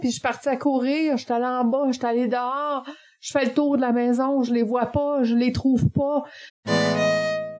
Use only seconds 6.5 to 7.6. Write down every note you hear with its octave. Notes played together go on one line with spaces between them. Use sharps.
A2 E3 G#3 B3 D5
D#5